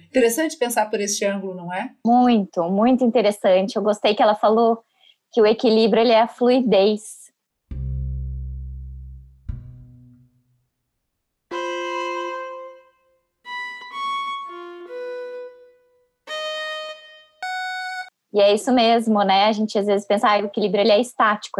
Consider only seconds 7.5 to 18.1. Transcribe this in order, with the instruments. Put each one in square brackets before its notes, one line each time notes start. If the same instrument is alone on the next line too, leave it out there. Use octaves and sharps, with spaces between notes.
[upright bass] C2
B2
[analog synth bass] F4 [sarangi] C5 [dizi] B5
[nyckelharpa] B5
C#6
F4
B4
[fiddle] D#5
[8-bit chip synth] F#5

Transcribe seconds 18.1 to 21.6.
E é isso mesmo, né? A gente às vezes pensa, ah, o equilíbrio ele é estático.